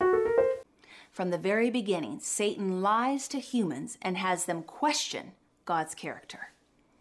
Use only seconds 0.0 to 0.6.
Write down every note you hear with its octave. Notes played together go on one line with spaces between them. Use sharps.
F#4
A4
A#4
C5